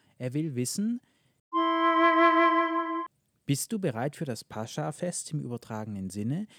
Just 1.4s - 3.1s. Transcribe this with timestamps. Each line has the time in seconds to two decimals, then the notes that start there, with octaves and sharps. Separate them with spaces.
1.53 E4 C6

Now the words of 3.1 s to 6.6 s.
bist du bereit für das Pascha-Fest im übertragenen Sinne?